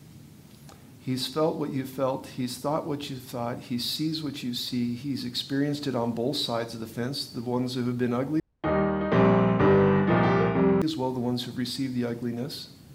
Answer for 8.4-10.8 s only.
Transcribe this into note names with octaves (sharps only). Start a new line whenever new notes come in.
D#2 D#3 G3 D#4
D#4
A#1 A#2 G3 C4
G1 G2 D#3 G3
C2 A#2 F3 D#4
G4
A#4
F2 C3 G3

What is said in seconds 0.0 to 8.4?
He's felt what you felt. He's thought what you thought. He sees what you see. He's experienced it on both sides of the fence the ones who have been ugly,